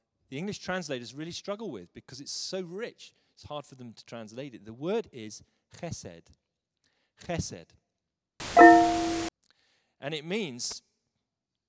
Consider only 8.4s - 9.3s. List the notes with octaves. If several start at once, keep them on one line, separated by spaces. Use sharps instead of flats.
E4 A#4 F5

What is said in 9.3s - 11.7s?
And it means